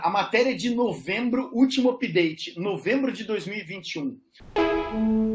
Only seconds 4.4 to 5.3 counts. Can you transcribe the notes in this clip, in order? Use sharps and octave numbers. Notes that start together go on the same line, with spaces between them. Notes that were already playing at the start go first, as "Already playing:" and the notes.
E4 G#4
A3